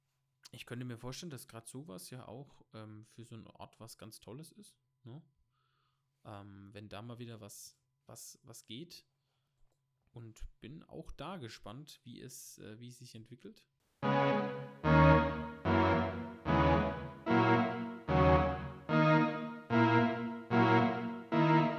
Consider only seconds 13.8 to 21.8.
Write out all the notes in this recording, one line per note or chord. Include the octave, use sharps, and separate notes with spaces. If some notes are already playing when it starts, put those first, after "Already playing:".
C#3 G#3 B3
D#2 D#3 A#3 C#4
F#2 E3 A#3
D#2 C#3 E3 G#3 B3
A#2 F#3 A#3 E4
D#2 C#3 F#3
D#3 A#3 D#4
A#2 A#3 E4
A#2 F#3 A#3 E4
D#3 A#3 E4